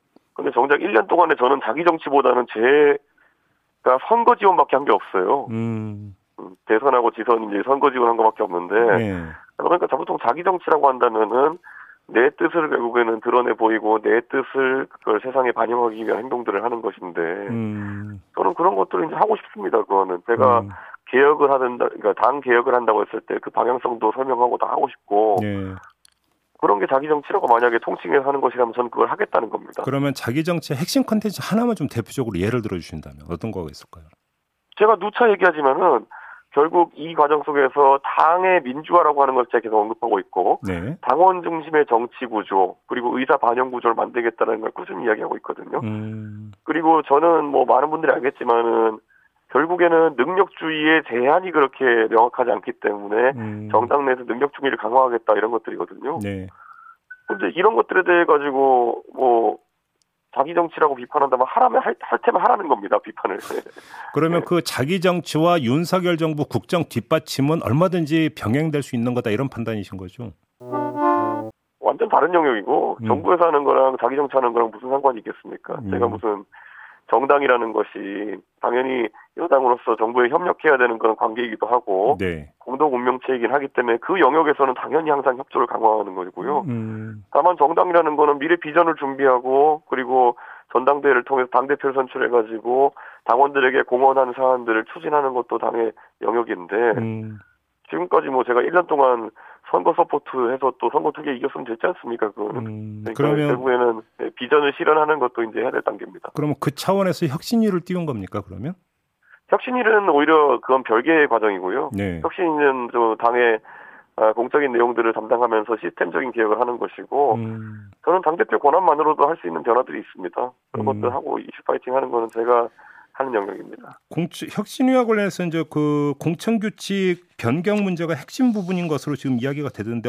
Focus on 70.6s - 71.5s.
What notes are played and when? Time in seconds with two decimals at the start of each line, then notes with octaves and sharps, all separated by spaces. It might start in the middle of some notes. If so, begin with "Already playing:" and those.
Already playing: B2
70.72 D4 G4
70.94 D4
71.01 F4
71.16 A2